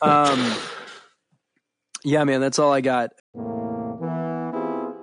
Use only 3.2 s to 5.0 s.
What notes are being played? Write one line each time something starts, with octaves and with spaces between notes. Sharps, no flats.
E2 A2 C3 A#3
E3 B3
B3 C4 E4 F4 G4 G#4